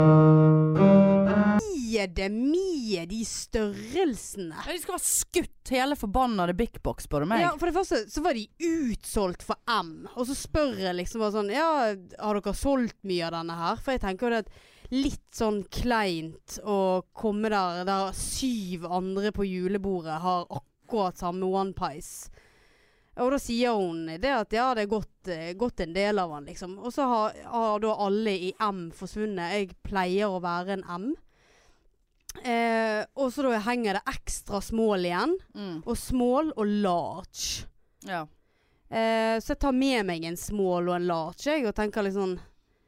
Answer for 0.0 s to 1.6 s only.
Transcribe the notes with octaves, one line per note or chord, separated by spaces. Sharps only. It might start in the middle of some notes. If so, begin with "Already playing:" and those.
Already playing: D#3
G3
G#3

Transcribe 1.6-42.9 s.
er det med de størrelsene? Ja, De skal være skutt, hele forbannede Big Box, spør du meg. Ja, for det første så var de utsolgt for M. Og så spør jeg liksom bare sånn Ja, har dere solgt mye av denne her? For jeg tenker jo det at litt sånn kleint å komme der der syv andre på julebordet har akkurat samme One Piece. Og da sier hun det at ja, det er gått, eh, gått en del av han, liksom. Og så har, har da alle i M forsvunnet. Jeg pleier å være en M. Eh, og så da henger det ekstra small igjen. Mm. Og small og large. ja. Eh, så jeg tar med meg en small og en large, jeg, og tenker liksom